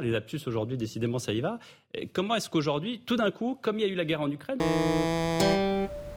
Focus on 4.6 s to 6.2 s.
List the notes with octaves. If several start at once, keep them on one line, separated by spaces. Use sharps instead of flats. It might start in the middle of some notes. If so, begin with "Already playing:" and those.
Already playing: D#3 E3
G3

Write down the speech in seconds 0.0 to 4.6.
Les lapsus aujourd'hui, décidément, ça y va. comment est-ce qu'aujourd'hui, tout d'un coup, comme il y a eu la guerre en Ukraine,